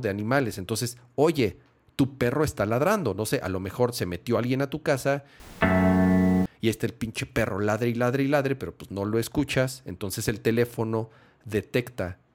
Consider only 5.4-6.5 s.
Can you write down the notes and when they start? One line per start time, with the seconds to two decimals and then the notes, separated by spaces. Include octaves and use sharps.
5.62 F#2 A3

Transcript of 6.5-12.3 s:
y este el pinche perro ladre y ladre y ladre, pero pues no lo escuchas. Entonces el teléfono detecta